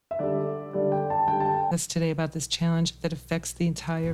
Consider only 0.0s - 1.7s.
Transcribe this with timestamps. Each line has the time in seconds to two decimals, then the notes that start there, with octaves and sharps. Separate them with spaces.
0.11 E5
0.19 D3 G3 D5
0.73 D3 G3 D5
0.92 G5
1.10 A5
1.28 D3 G3 G5
1.40 A5
1.46 G5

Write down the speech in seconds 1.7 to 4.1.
us today about this challenge that affects the entire